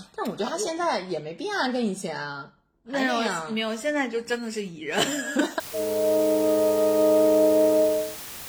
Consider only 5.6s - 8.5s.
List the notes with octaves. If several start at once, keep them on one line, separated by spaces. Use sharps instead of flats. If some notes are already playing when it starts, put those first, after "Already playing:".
G#2 D#4 A4 D#5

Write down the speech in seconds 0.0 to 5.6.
但我觉得他现在也没变啊，跟以前啊。没有，没有，现在就真的是蚁人。